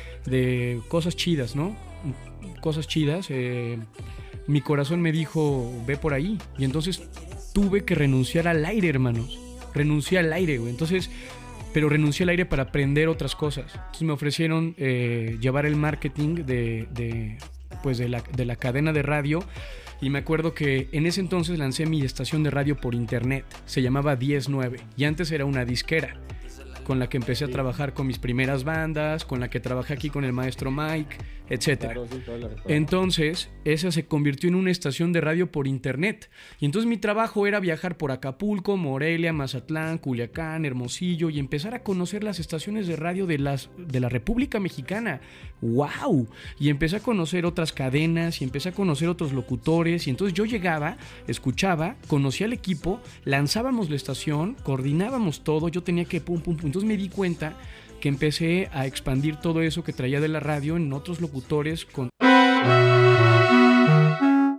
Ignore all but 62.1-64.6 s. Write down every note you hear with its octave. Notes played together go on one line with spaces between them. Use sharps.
C4 B4 F#5
B2 F#4 E5
A#2
B3
D#3
C#4